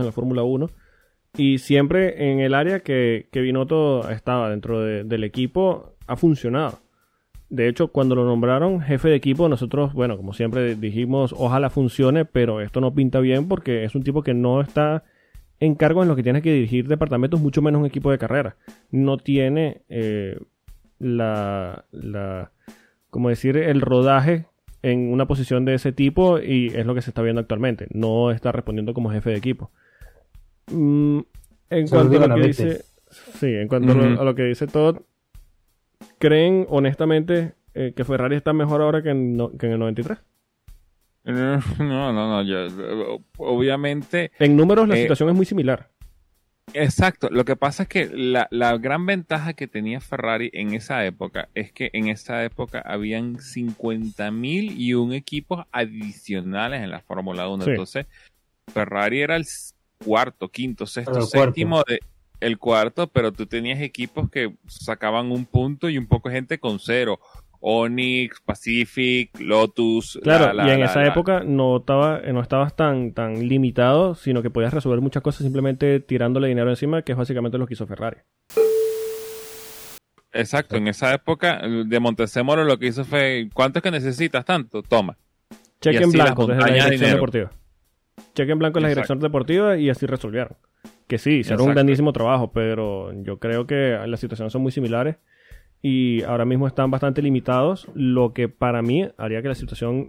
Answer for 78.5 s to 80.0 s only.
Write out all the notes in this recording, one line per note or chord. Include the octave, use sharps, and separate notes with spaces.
A4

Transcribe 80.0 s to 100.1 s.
Exacto, en esa época de Montezemolo lo que hizo fue, ¿cuánto es que necesitas tanto? Toma. Cheque en blanco desde la de dirección deportiva. Cheque en blanco en la dirección deportiva y así resolvieron. Que sí, hicieron un Exacto. grandísimo trabajo, pero yo creo que las situaciones son muy similares y ahora mismo están bastante limitados, lo que para mí haría que la situación,